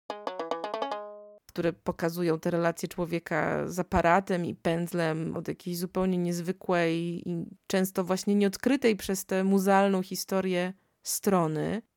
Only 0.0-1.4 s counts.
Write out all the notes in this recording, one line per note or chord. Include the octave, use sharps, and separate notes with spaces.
G#3
F#3
E3
E3
G#3
A3
C#4
G#3